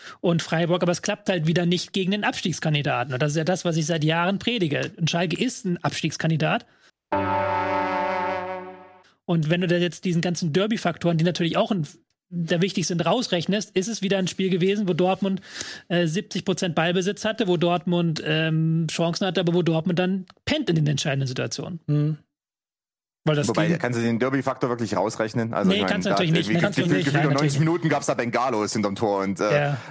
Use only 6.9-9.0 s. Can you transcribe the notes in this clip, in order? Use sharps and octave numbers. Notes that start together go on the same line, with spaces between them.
G2 F#3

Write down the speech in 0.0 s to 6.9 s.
und Freiburg, aber es klappt halt wieder nicht gegen den Abstiegskandidaten. Und das ist ja das, was ich seit Jahren predige. Und Schalke ist ein Abstiegskandidat.